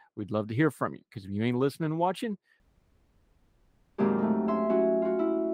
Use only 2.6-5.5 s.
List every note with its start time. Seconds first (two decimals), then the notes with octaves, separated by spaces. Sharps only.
3.98 F2 A#2 D#3 F#3 G#3 G4
4.18 A3 D#4
4.48 C#4 E5 C6
4.69 F#3 C#4 E4 F#4
5.02 F4 F#4
5.19 E4